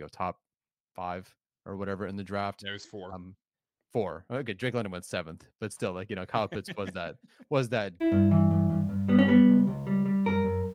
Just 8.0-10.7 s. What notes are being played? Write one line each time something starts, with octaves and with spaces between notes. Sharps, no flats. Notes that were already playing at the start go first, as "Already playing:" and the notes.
Already playing: E4
G2
E3
G2
G2
G2
G3 B3
C#4
G3 B3
C#2
C#2
G3
G3
F#2 A#4
F#2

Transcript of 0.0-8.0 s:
go top five or whatever in the draft? Was four. Um, four. Okay, Drake London went seventh, but still, like you know, Kyle Pitts was that was that